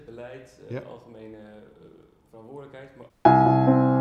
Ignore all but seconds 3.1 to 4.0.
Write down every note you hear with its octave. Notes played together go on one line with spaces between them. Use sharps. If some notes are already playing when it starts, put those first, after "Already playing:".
C2 G#5
C2
C4